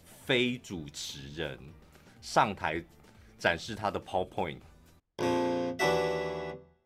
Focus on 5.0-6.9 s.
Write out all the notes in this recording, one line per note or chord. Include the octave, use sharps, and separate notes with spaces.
A#1 F2 F3
D#2 E3 D4 F#4 E5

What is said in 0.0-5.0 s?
非主持人上台 展示他的 PowerPoint，